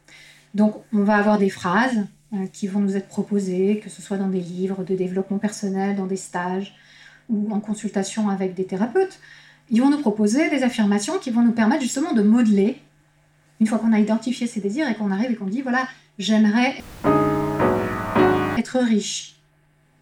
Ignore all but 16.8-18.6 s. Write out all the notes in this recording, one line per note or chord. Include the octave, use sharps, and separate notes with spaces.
F#2 D3 G#3 D#4 G#4
A#1 G#2 F#3 B3
G#1 G#2 F#3 D4 F#4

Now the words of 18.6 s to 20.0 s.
être riche.